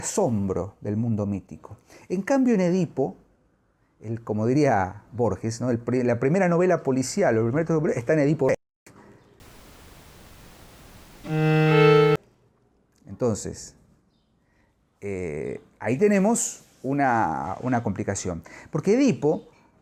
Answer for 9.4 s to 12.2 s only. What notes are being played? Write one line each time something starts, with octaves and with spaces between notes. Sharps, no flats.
D#3
A4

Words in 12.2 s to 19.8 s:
Entonces, eh, ahí tenemos una, complicación. Porque Edipo